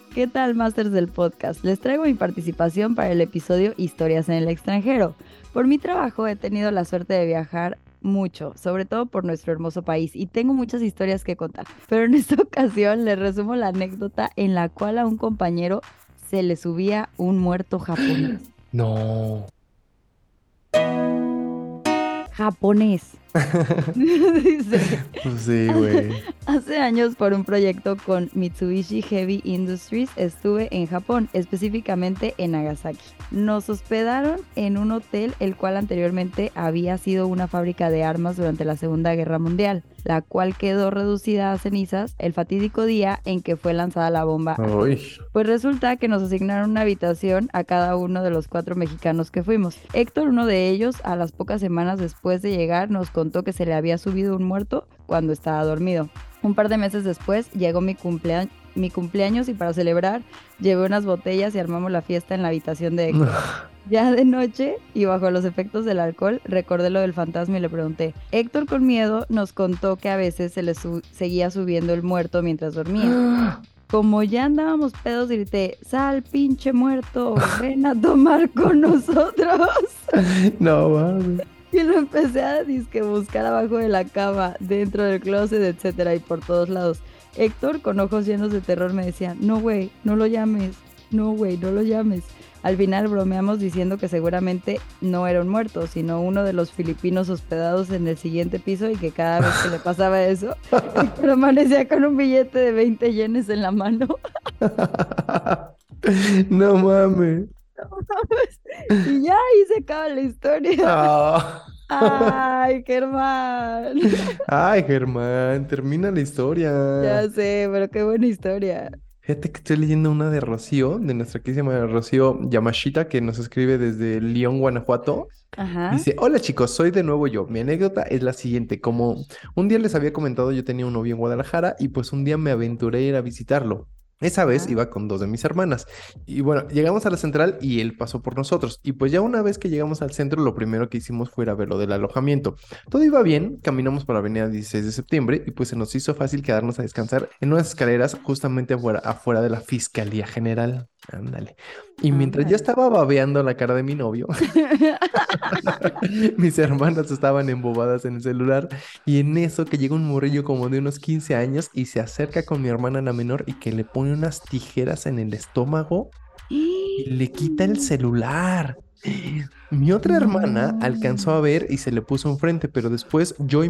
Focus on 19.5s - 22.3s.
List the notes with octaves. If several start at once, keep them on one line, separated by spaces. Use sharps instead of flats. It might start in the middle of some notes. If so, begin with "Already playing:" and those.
E3 B3 D#5
D#4 F#4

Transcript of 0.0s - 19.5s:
¿Qué tal, Masters del Podcast? Les traigo mi participación para el episodio Historias en el extranjero. Por mi trabajo he tenido la suerte de viajar mucho, sobre todo por nuestro hermoso país, y tengo muchas historias que contar. Pero en esta ocasión les resumo la anécdota en la cual a un compañero se le subía un muerto japonés. No.